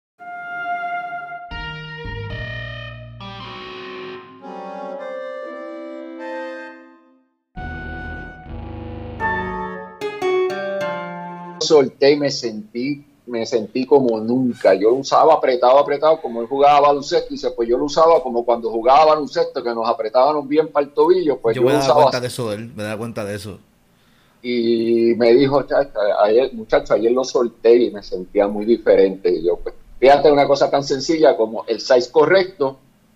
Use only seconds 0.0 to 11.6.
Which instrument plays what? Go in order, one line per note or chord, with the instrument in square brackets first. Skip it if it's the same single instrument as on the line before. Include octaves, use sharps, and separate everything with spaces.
[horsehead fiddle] F5
[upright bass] D#3 [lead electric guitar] A#4
[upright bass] G#2
[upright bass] A#1 [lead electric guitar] D5 D#5
[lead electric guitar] G3
C4 F#4
[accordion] F#3 G3 C#4 [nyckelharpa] C4 A4
[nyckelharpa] C5 [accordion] D5
[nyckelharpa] C4 E4
[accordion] C5 D#5 A5
[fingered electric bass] E1 D#2 E3 [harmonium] F#5
[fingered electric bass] G#1 D#2 [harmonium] E3
[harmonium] F#3 C#5 D#5 [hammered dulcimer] A4 A5
[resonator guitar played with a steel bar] G#4
F#4
G3
F3